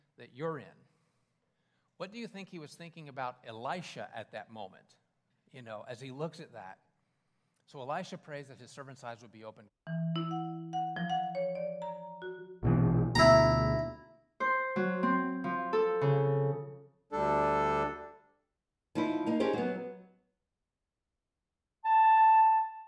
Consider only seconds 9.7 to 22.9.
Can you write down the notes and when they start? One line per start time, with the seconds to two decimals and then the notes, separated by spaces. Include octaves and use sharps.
9.87 E3
10.16 E4
10.31 F#5
10.73 F#5
10.96 F3
11.10 F#5
11.35 C#5
11.55 D5
11.82 A#5
12.22 F#4
12.63 A#1 B2 E3
13.15 D2 B2 E4 A#5
14.40 C5
14.76 F#3
15.03 C4
15.44 F3
15.73 A4
16.01 C#3
17.12 D2 G3 D4 A4
18.95 F3 D#4 E4
19.26 A#3 D#4
19.40 C#4 D#4 G4 G#4 C5
19.53 F#3 B3
21.86 A5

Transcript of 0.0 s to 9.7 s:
that you're in. What do you think he was thinking about Elisha at that moment? You know, as he looks at that. So Elisha prays that his servant's eyes would be opened.